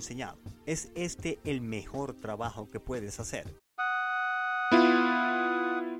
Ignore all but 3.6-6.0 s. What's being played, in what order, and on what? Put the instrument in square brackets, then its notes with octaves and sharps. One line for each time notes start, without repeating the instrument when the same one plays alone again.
[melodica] F#5 D#6
[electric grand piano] B3 E4 F4